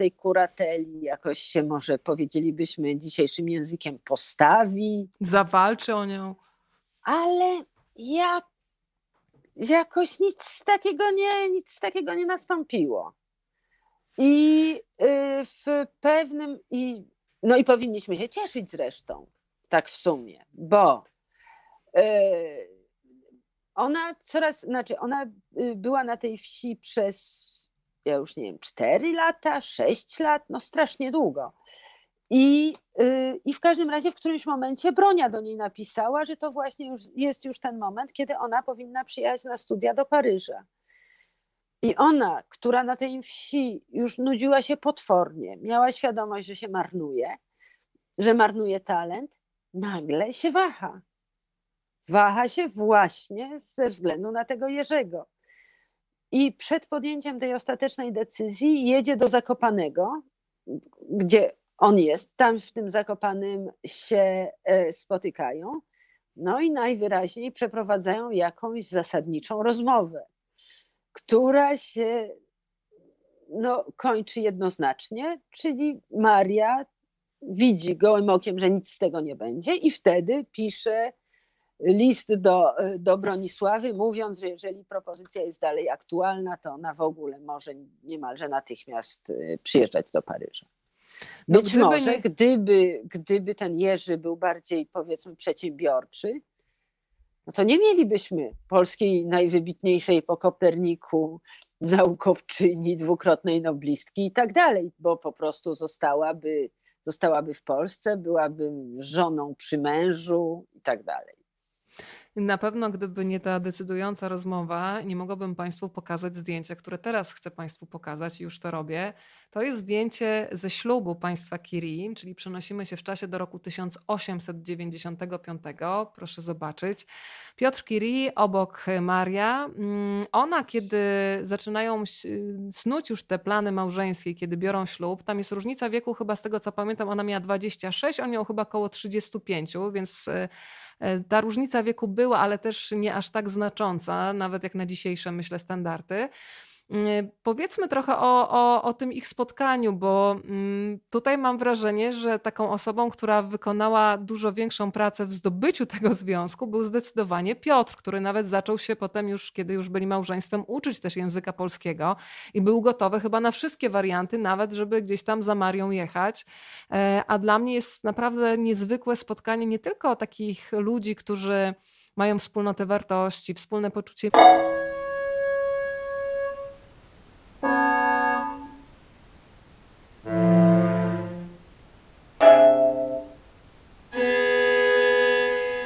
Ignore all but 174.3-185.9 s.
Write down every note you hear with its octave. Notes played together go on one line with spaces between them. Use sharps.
E3 E4 C#5 F#5
B3 C#4 C#5 A5
A2 F3
C3 D4 G#4 E5
B3 G#4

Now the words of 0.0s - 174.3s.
tej kurateli, jakoś się może, powiedzielibyśmy dzisiejszym językiem, postawi. Zawalczy o nią. Ale ja jakoś nic takiego nie, nic takiego nie nastąpiło. I y, w pewnym, i, no i powinniśmy się cieszyć zresztą, tak w sumie, bo y, ona coraz, znaczy ona y, była na tej wsi przez, ja już nie wiem, 4 lata, 6 lat, no strasznie długo. I, y, I w każdym razie w którymś momencie Bronia do niej napisała, że to właśnie już jest już ten moment, kiedy ona powinna przyjechać na studia do Paryża. I ona, która na tej wsi już nudziła się potwornie, miała świadomość, że się marnuje, że marnuje talent, nagle się waha. Waha się właśnie ze względu na tego Jerzego. I przed podjęciem tej ostatecznej decyzji jedzie do Zakopanego, gdzie on jest, tam w tym Zakopanym się e, spotykają, no i najwyraźniej przeprowadzają jakąś zasadniczą rozmowę, która się no, kończy jednoznacznie, czyli Maria widzi gołym okiem, że nic z tego nie będzie i wtedy pisze list do, do Bronisławy, mówiąc, że jeżeli propozycja jest dalej aktualna, to ona w ogóle może niemalże natychmiast e, przyjeżdżać do Paryża. No Być gdyby może, nie... gdyby, gdyby ten Jerzy był bardziej, powiedzmy, przedsiębiorczy, no to nie mielibyśmy polskiej najwybitniejszej po Koperniku naukowczyni, dwukrotnej noblistki i tak dalej, bo po prostu zostałaby, zostałaby w Polsce, byłaby żoną przy mężu i tak dalej. Na pewno, gdyby nie ta decydująca rozmowa, nie mogłabym Państwu pokazać zdjęcia, które teraz chcę Państwu pokazać i już to robię. To jest zdjęcie ze ślubu państwa Curie, czyli przenosimy się w czasie do roku 1895. Proszę zobaczyć. Piotr Curie obok Maria. Mm, ona, kiedy zaczynają snuć już te plany małżeńskie, kiedy biorą ślub, tam jest różnica wieku, chyba z tego co pamiętam, ona miała 26, on miał chyba około 35, więc e, ta różnica wieku była, ale też nie aż tak znacząca, nawet jak na dzisiejsze, myślę, standardy. Mm, powiedzmy trochę o, o, o tym ich spotkaniu, bo mm, tutaj mam wrażenie, że taką osobą, która wykonała dużo większą pracę w zdobyciu tego związku, był zdecydowanie Piotr, który nawet zaczął się potem już, kiedy już byli małżeństwem, uczyć też języka polskiego i był gotowy chyba na wszystkie warianty, nawet żeby gdzieś tam za Marią jechać. E, a dla mnie jest naprawdę niezwykłe spotkanie nie tylko takich ludzi, którzy mają wspólnotę wartości, wspólne poczucie